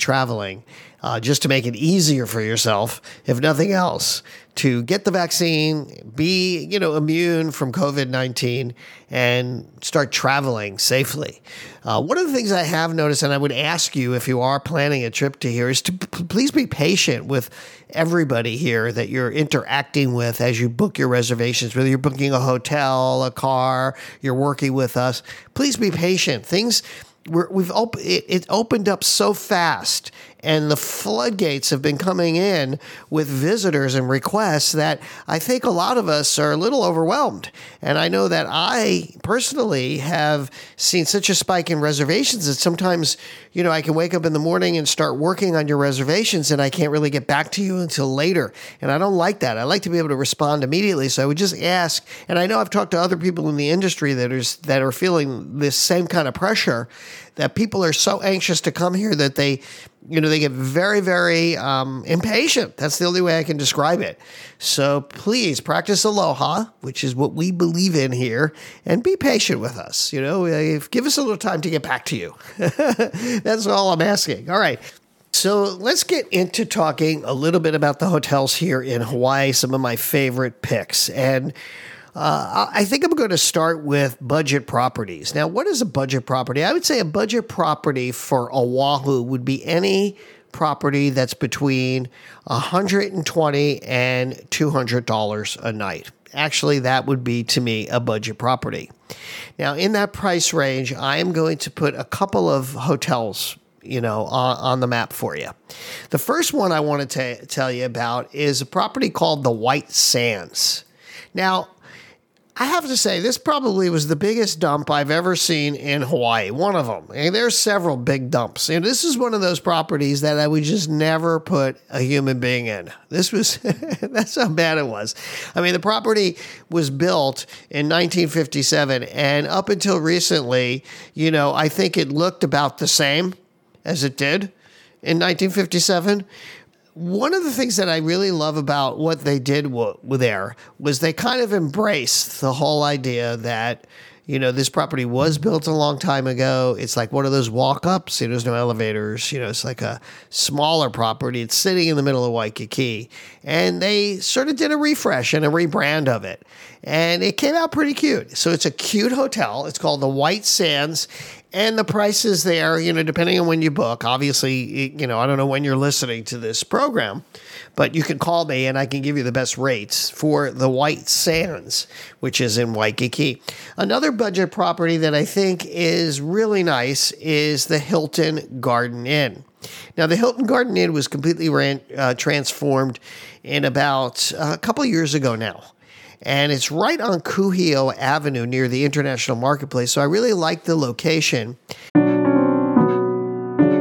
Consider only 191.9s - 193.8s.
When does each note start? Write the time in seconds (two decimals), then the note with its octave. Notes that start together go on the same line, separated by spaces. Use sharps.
191.95 B2 F#3 D4
192.25 C#4
192.36 C4
192.76 B2 F#3 B3
193.59 C#3 F#3 D4